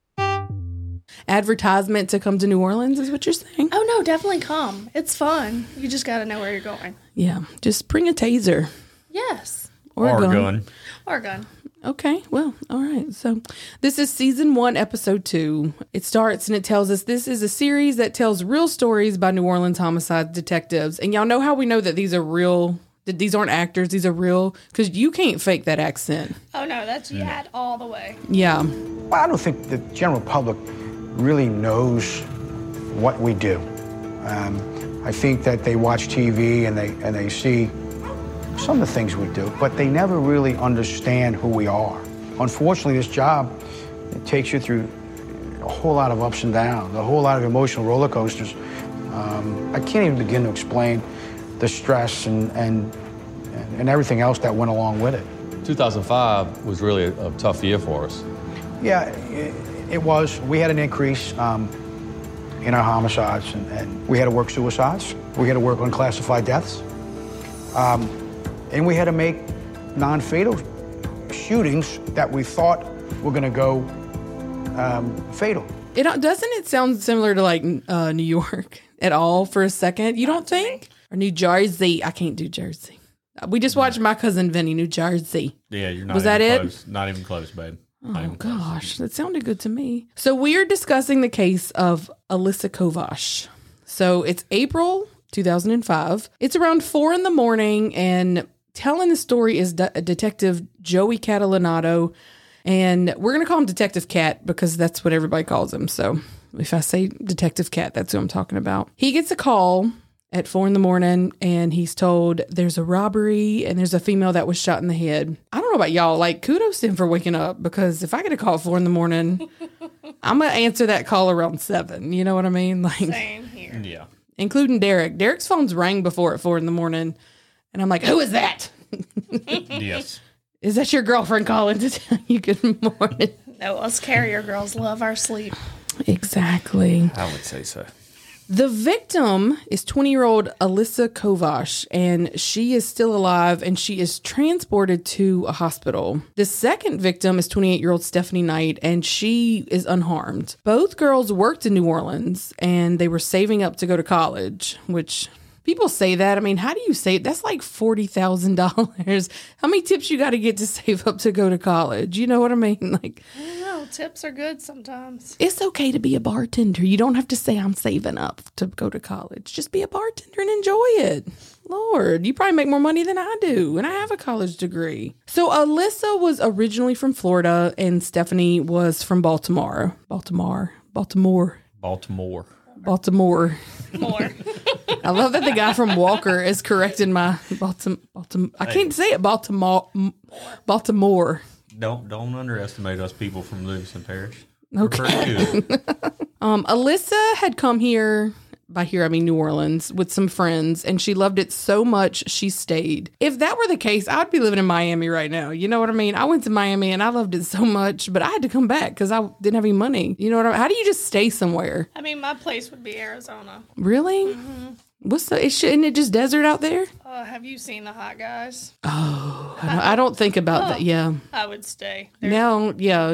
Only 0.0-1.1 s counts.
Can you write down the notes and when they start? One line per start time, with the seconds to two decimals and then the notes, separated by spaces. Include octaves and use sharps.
0.18 G2 G4
0.50 G2
0.60 F2